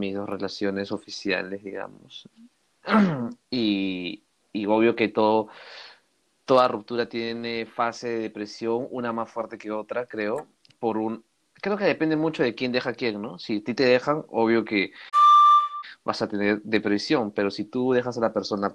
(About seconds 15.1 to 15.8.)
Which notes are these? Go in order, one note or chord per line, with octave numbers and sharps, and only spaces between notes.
D6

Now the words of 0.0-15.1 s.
mis dos relaciones oficiales, digamos. y, y obvio que todo, toda ruptura tiene fase de depresión, una más fuerte que otra, creo, por un... Creo que depende mucho de quién deja a quién, ¿no? Si a ti te dejan, obvio que